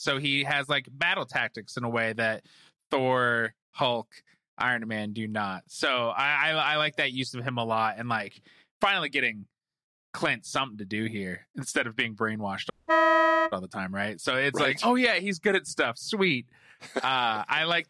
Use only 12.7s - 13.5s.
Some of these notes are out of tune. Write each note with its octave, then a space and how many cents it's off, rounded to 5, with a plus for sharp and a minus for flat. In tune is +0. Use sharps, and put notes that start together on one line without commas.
E4 +0 D#5 +40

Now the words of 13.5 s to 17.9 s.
all the time, right? So it's Right. like, oh yeah, he's good at stuff. Sweet. Uh, I like